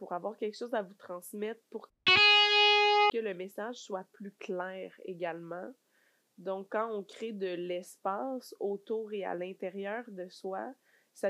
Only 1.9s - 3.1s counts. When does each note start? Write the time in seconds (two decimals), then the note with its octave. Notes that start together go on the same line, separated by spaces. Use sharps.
2.08 F#4
2.17 G#4